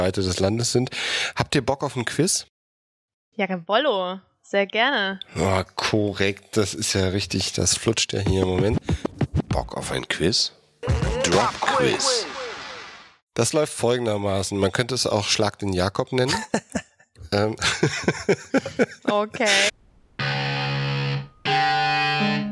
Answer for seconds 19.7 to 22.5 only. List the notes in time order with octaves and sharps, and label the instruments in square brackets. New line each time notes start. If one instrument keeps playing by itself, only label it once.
[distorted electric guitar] C#2 [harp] D#6
[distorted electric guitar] D3 [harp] G#4 G5
[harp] G#3